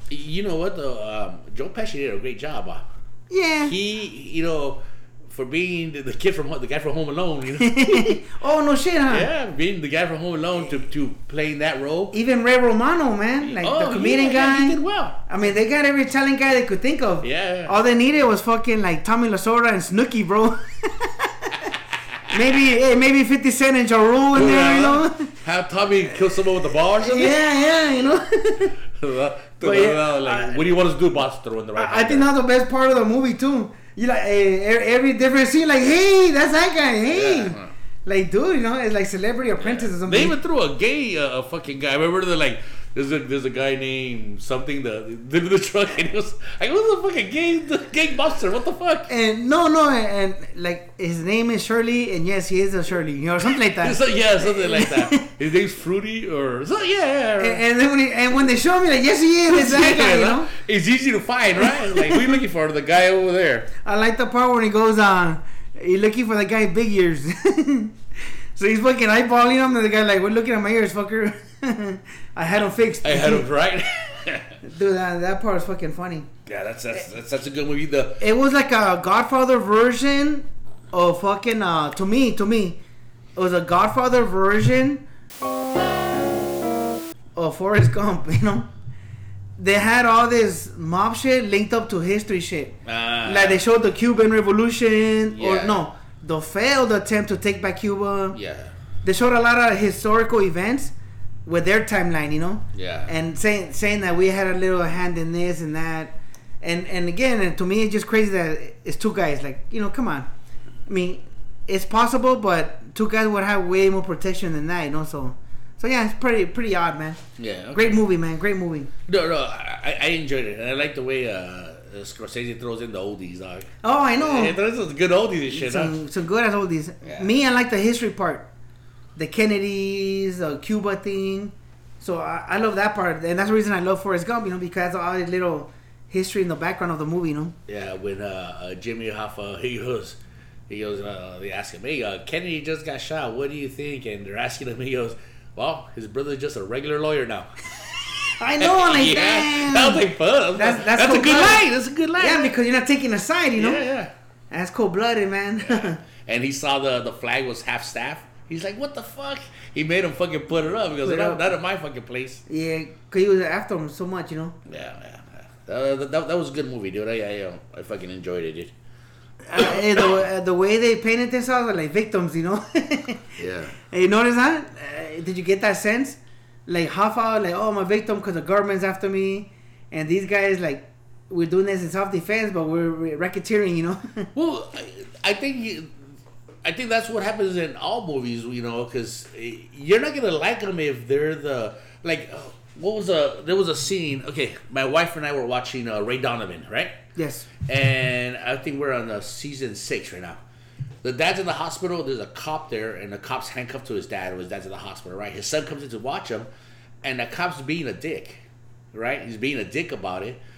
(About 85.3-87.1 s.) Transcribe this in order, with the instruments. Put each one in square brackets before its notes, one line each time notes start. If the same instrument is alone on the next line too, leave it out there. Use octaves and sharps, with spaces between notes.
[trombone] C4 [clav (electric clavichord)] G4 D#5 [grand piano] C#6
[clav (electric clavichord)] C#2 G#3 D#5 [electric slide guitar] F4 F#5
[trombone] A2 [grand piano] C#4
[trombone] A#3 [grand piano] E4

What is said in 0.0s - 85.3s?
you know what though? Um, Joe Pesci did a great job. Uh, Yeah. he, you know, for being the, the kid from the guy from Home Alone, you know, oh no shit, huh? yeah, being the guy from Home Alone to to playing that role. Even Ray Romano, man, like oh, the comedian yeah, yeah, guy. he did well. I mean, they got every Italian guy they could think of. Yeah. All they needed was fucking like Tommy Lasorda and Snooki, bro. maybe, hey, maybe Fifty Cent and Ja Rule in there, you know. Have Tommy kill someone with the bar or something? yeah, yeah, you know. But yeah, like, I- what do you want us to do, boss? Throw in the right. I I think that's the best part of the movie too. You like eh, every different scene, like, hey, that's that guy. Hey, Yeah. like, dude, you know, it's like Celebrity Apprentice or something. They even threw a gay uh, a fucking guy. Remember they're like there's a there's a guy named something the the, the truck and he was like what's the fucking gay the gay buster? What the fuck? and no, no, and, and like his name is Shirley, and yes, he is a Shirley, you know, something like that. So, yeah, something like that. His name's Fruity or so, yeah. yeah, and, and then when he, and when they show me, like, yes, he is, guy, you know. It's easy to find, right? Like who you looking for? The guy over there. I like the part when he goes uh, on. He's looking for the guy big ears. so he's fucking eyeballing him, and the guy like, "We're looking at my ears, fucker." I had him fixed. I had him right. Dude, that, that part was fucking funny. yeah, that's that's that's such a good movie. The It was like a Godfather version of fucking. Uh, to me, to me, it was a Godfather version